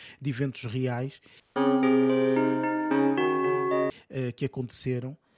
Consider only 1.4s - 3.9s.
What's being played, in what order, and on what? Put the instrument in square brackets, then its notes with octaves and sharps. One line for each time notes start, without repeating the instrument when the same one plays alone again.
[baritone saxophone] C#3 [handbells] C4
[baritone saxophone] C3 [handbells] G#4
[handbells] C5
D#4
D#4
[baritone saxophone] C#3 [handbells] C#4
[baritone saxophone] D#3 [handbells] F#4
[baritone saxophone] C#3 [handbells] F#4
[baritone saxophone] C#3 [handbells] D#5